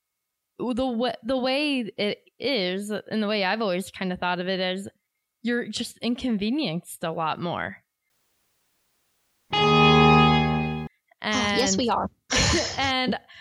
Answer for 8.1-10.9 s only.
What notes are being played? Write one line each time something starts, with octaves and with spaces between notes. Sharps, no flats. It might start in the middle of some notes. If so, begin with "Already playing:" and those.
D#2 G#4